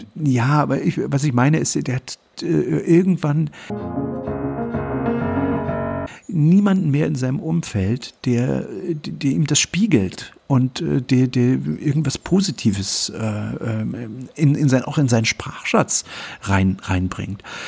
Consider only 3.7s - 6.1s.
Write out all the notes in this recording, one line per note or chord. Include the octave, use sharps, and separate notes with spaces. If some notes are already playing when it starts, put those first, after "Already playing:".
Already playing: A#2 G#3
F2
C#3
C4
C#2
C#3
A#3
C#2
C3
A#3
F#1
F#2
F#1
F#1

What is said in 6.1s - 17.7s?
niemanden mehr in seinem Umfeld, der, der ihm das spiegelt und äh, der, der irgendwas Positives äh, ähm, in, in sein, auch in seinen Sprachschatz rein, reinbringt.